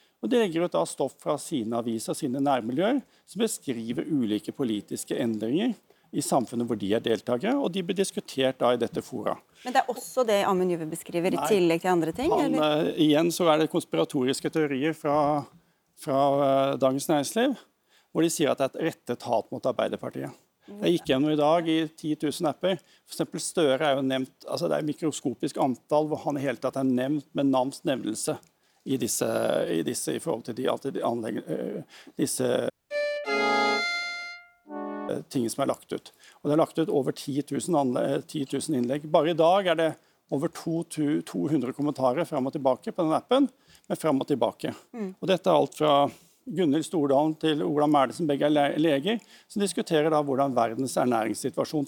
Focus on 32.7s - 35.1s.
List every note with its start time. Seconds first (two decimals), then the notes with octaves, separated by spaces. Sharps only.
32.92 D5
33.27 B2 A3 C#4 G#4 F5
34.67 G#3 D4 F#4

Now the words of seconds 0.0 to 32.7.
Og De legger ut da stoff fra sine aviser og sine nærmiljøer som beskriver ulike politiske endringer i samfunnet hvor de er deltakere, og de blir diskutert da i dette fora. Men det er også det Amund Juve beskriver, Nei, i tillegg til andre ting? Han, uh, igjen så er det konspiratoriske teorier fra, fra uh, Dagens Næringsliv, hvor de sier at det er et rettet hat mot Arbeiderpartiet. Jeg gikk gjennom i dag i 10 000 apper. For Støre er jo nevnt, altså det er mikroskopisk antall hvor han i hele tatt er nevnt med navns nevnelse i disse, i disse, i forhold til de, de anlegg, eh, disse